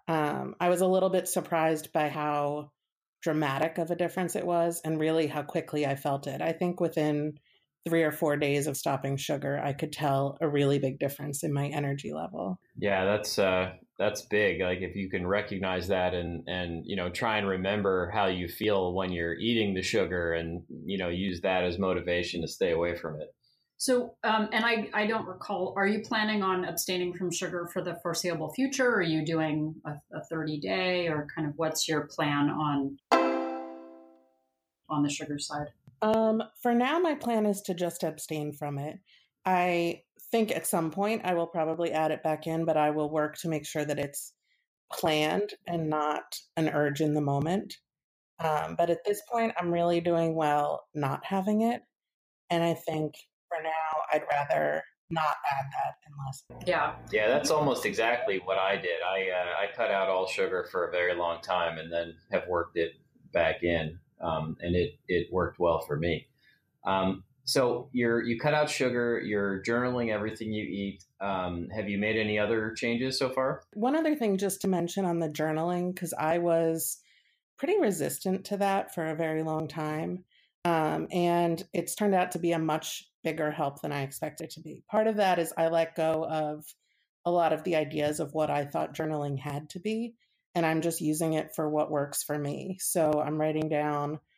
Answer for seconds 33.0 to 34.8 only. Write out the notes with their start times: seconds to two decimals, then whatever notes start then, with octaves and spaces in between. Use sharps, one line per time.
33.12 C4 E4 G4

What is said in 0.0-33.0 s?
Um, I was a little bit surprised by how dramatic of a difference it was and really how quickly I felt it. I think within three or four days of stopping sugar, I could tell a really big difference in my energy level. Yeah, that's uh, that's big. Like if you can recognize that and and you know try and remember how you feel when you're eating the sugar, and you know use that as motivation to stay away from it. So, um, and I, I don't recall, are you planning on abstaining from sugar for the foreseeable future? Or are you doing a, a 30 day or kind of what's your plan on,